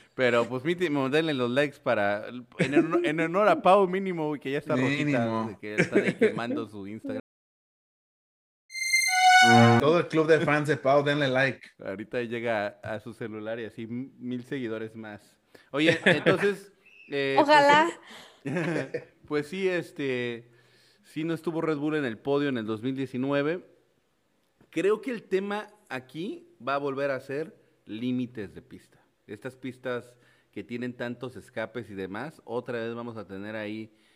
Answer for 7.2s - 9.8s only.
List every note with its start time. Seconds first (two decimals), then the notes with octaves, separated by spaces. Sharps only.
8.69 C7
9.07 F#5
9.41 A#2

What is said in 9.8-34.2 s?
Todo el club de fans de Pau, denle like. Ahorita llega a, su celular y así mil seguidores más. Oye, entonces... Eh, pues, Ojalá. pues sí, este Sí, no estuvo Red Bull en el podio en el 2019. Creo que el tema aquí va a volver a ser límites de pista. Estas pistas que tienen tantos escapes y demás, otra vez vamos a tener ahí